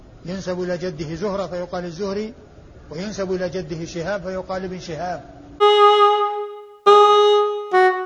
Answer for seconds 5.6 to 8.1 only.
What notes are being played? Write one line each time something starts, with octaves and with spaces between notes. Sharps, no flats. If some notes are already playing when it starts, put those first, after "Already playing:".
Already playing: G#4
G#4
F#4